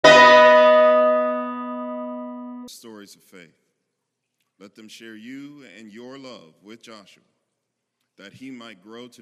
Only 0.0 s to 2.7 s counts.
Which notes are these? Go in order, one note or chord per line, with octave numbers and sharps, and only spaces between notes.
B3 B4 D#5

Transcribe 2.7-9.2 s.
stories of faith. Let them share you and your love with Joshua, that he might grow to